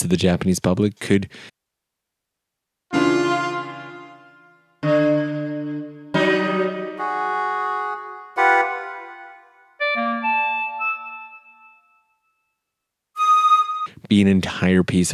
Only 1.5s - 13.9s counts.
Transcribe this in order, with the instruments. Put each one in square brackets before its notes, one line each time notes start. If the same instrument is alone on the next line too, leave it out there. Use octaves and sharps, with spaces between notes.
[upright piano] C#3 E3 D4 [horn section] F4
[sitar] D3
F#3 G3 D#4
[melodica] F#4 G#4
F4 G4 B4 F#5
[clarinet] D5
A#3
A5
E6
[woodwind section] D#6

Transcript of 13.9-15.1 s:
be an entire piece